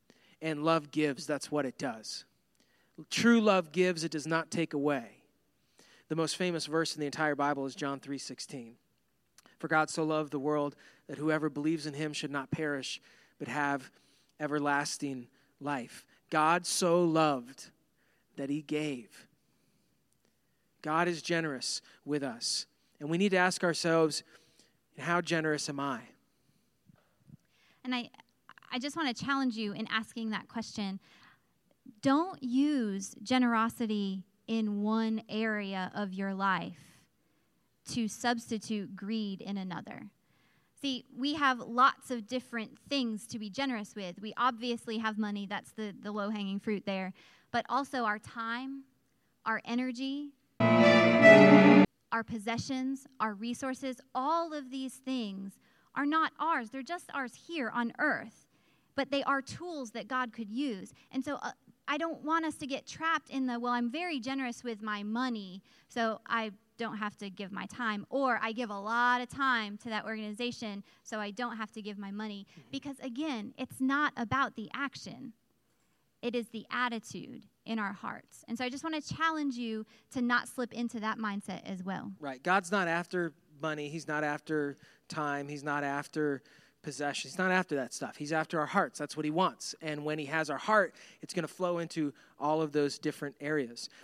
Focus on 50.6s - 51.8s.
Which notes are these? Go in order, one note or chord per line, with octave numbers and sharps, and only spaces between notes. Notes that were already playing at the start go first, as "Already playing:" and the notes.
Already playing: A#2 F3 A3 E4
D5
C#3 G3 A#3 D4 E5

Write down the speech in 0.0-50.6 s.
And love gives, that's what it does. True love gives, it does not take away. The most famous verse in the entire Bible is John 3:16. For God so loved the world that whoever believes in him should not perish but have everlasting life. God so loved that he gave. God is generous with us. And we need to ask ourselves, how generous am I? And I, I just want to challenge you in asking that question. Don't use generosity in one area of your life to substitute greed in another. See, we have lots of different things to be generous with. We obviously have money, that's the, the low hanging fruit there, but also our time, our energy,